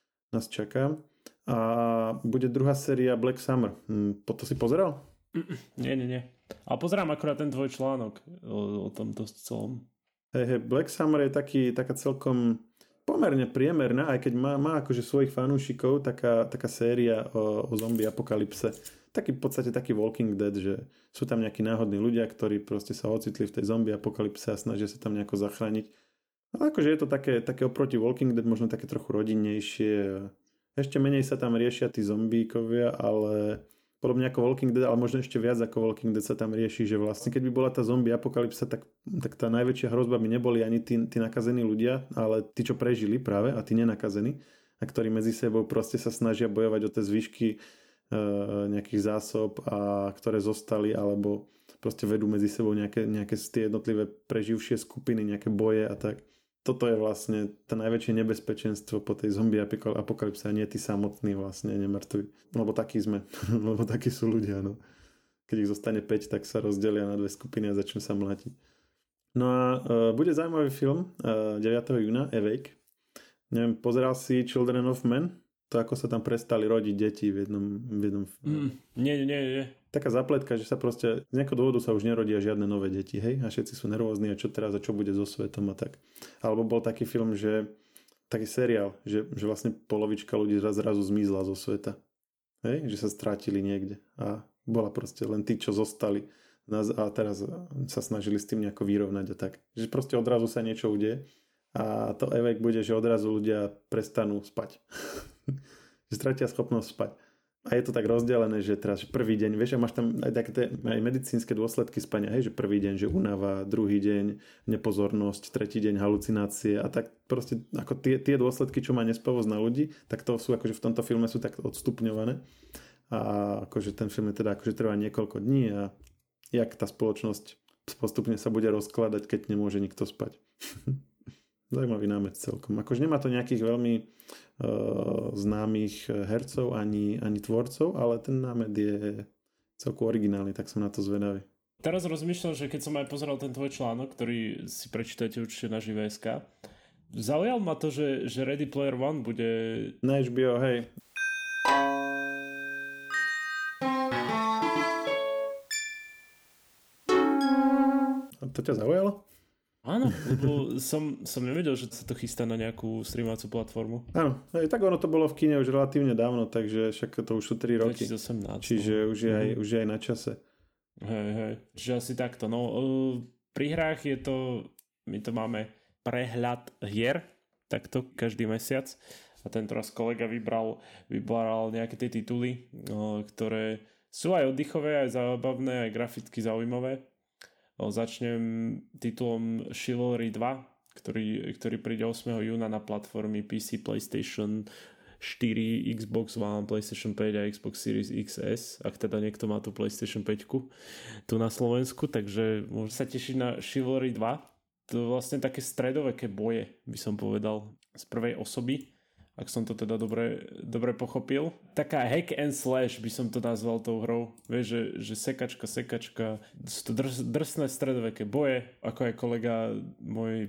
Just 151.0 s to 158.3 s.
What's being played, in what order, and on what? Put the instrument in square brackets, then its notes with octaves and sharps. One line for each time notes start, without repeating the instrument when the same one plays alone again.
[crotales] G6 D#7
[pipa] C#3 B5
[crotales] D#6 G6 A#6
[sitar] C4
A#2
A3
E4
E4
C#5
[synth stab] A6 D7
[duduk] C#4 [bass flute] D#4 [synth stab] F#4 A4
[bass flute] C4 [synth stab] G#6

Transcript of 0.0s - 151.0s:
nás čaká. A bude druhá séria Black Summer. Hm, to si pozeral? Nie, nie, nie. A pozerám akurát ten tvoj článok o, o tomto celom. Hey, hey, Black Summer je taký, taká celkom pomerne priemerná, aj keď má, má akože svojich fanúšikov, taká, taká séria o, o zombie apokalypse. Taký v podstate taký Walking Dead, že sú tam nejakí náhodní ľudia, ktorí proste sa ocitli v tej zombie apokalypse a snažia sa tam nejako zachrániť. Ale akože je to také, také oproti Walking Dead možno také trochu rodinnejšie. Ešte menej sa tam riešia tí zombíkovia, ale podobne ako Walking Dead, ale možno ešte viac ako Walking Dead sa tam rieši, že vlastne keď by bola tá zombie apokalypsa, tak, tak tá najväčšia hrozba by neboli ani tí, tí nakazení ľudia, ale tí, čo prežili práve a tí nenakazení a ktorí medzi sebou proste sa snažia bojovať o tie zvyšky e, nejakých zásob a ktoré zostali alebo proste vedú medzi sebou nejaké, nejaké tie jednotlivé preživšie skupiny, nejaké boje a tak toto je vlastne to najväčšie nebezpečenstvo po tej zombie apokalypse a nie tí samotní vlastne nemrtví. Lebo takí sme, lebo takí sú ľudia. No. Keď ich zostane 5, tak sa rozdelia na dve skupiny a začnú sa mlátiť. No a uh, bude zaujímavý film uh, 9. júna, Awake. Neviem, pozeral si Children of Men? To ako sa tam prestali rodiť deti v jednom, v jednom mm, Nie, nie, nie. Taká zapletka, že sa proste z nejakého dôvodu sa už nerodia žiadne nové deti, hej, a všetci sú nervózni a čo teraz a čo bude so svetom a tak. Alebo bol taký film, že taký seriál, že, že vlastne polovička ľudí zrazu zmizla zo sveta. Hej, že sa strátili niekde a bola proste len tí, čo zostali a teraz sa snažili s tým nejako vyrovnať a tak. Že proste odrazu sa niečo udeje a to efekt bude, že odrazu ľudia prestanú spať. že stratia schopnosť spať. A je to tak rozdelené, že teraz prvý deň, vieš, a máš tam aj také aj medicínske dôsledky spania, hej, že prvý deň, že unava, druhý deň nepozornosť, tretí deň halucinácie a tak proste ako tie, tie dôsledky, čo má nespavosť na ľudí, tak to sú akože v tomto filme sú tak odstupňované a akože ten film je teda akože trvá niekoľko dní a jak tá spoločnosť postupne sa bude rozkladať, keď nemôže nikto spať. Zaujímavý námet celkom. Akože nemá to nejakých veľmi uh, známych hercov ani, ani tvorcov, ale ten námet je celkom originálny, tak som na to zvedavý. Teraz rozmýšľam, že keď som aj pozeral ten tvoj článok, ktorý si prečítate určite na ŽVSK, zaujal ma to, že, že Ready Player One bude... Na HBO, hej.